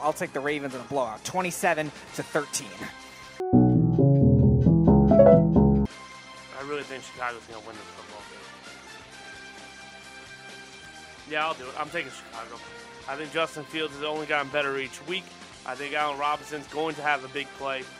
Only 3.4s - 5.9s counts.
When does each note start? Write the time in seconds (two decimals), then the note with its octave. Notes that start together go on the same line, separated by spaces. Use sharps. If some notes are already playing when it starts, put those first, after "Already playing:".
Already playing: F#4
3.53 B1
3.75 E3
3.98 C#3
4.21 E1
4.42 C#2
4.66 E3
4.87 C#2
5.11 C#2 E5
5.19 C#5
5.26 B4 E5
5.32 E3
5.56 C#2